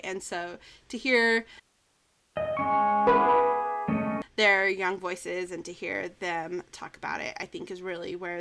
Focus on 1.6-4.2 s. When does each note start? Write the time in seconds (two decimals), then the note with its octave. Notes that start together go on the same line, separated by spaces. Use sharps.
2.37 D#5
2.57 G#3 C#4 C#6
3.07 G#4 B4 E5 D6
3.88 A3 C#4 D#5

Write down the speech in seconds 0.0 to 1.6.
And so to hear